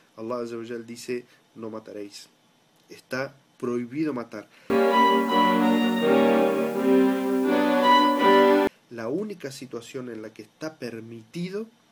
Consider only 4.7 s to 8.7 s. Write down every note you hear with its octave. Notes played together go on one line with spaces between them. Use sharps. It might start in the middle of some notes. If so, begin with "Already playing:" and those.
Already playing: G3 A#3 C#4
B5
F#3 A#3 D4 B5
A#5
D#3 G3 A#3 C#4
G3 C4
F#3 B3 D4
B5
G3 B3 D4 B5